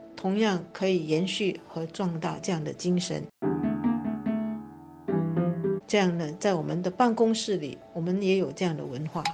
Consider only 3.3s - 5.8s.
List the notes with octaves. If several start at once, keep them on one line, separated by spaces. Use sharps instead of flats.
E2 D3 G3
A3
A#3
A3
A3
G2 E3 G3
F3
G3